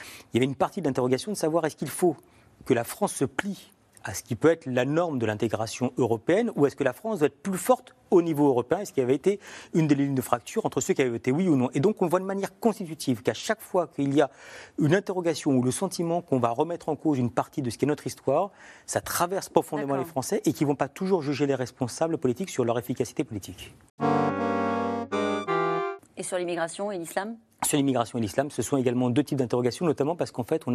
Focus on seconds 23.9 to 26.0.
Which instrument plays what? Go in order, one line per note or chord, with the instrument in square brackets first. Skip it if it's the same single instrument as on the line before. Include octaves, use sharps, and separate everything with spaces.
[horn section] G2 C#4 [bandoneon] D3 A#3
[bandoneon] A#3
[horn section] G2 G#3 [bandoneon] D6
[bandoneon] E3 [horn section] F4 G4